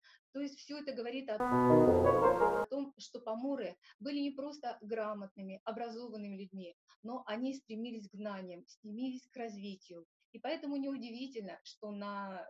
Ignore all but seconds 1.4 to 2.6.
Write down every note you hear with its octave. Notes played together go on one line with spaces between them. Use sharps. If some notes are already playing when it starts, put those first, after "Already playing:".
Already playing: B3
B2
D#3
F2
F3 B4 C#5
A#3 A#4 C5
G#3 G#4 A#4